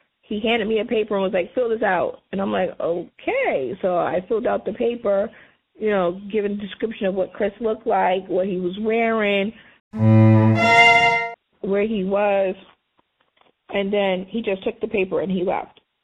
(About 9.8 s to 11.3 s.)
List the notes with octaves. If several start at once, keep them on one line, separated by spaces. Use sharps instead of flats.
A2
A#4 F5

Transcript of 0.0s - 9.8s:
he handed me a paper and was like, fill this out. And I'm like, okay. So I filled out the paper, you know, giving a description of what Chris looked like, what he was wearing,